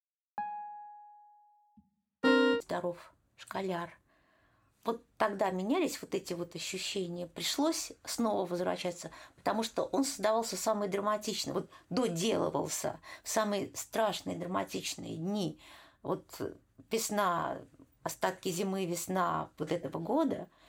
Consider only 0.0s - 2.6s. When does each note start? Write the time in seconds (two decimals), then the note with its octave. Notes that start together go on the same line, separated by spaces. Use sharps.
0.38 G#5
2.24 C4 D4 A#4 C5